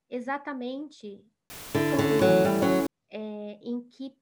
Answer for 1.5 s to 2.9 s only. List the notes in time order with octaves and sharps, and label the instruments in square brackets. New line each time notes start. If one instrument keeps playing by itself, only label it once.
[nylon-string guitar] D3 [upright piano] E4
[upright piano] C#4
[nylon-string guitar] D3
[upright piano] A3
[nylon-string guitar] F#3
[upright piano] E3
[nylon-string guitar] G3 [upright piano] E4
[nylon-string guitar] F#3 [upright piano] C#4